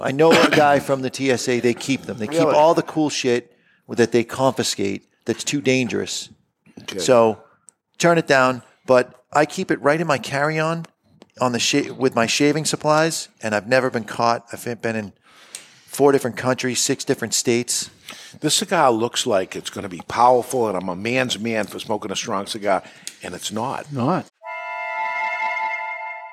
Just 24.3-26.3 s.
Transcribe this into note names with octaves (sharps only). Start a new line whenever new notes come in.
E5 F5 A5 B5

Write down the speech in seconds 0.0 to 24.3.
I know a guy from the TSA. They keep them. They keep Really? all the cool shit that they confiscate that's too dangerous. So turn it down. But I keep it right in my carry-on on the sha- with my shaving supplies, and I've never been caught. I've been in four different countries, six different states. This cigar looks like it's going to be powerful, and I'm a man's man for smoking a strong cigar, and it's not. Not.